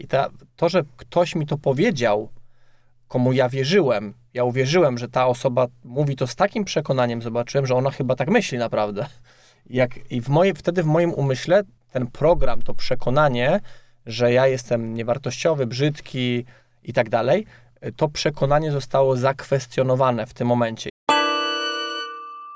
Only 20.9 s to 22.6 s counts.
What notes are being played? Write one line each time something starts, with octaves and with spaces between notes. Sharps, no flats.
D4 E4 A#4 B4 D5 D6 F#6 E7